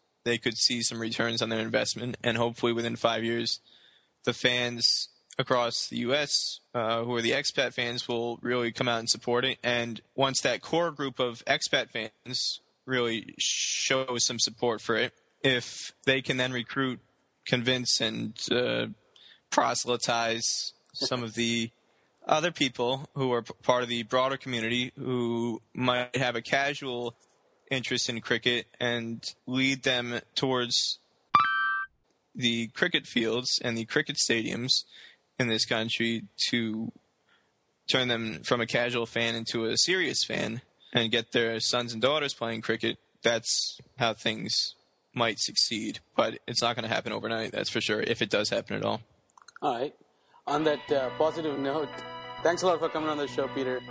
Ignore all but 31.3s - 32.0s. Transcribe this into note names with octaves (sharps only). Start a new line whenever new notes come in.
D6 E6 G6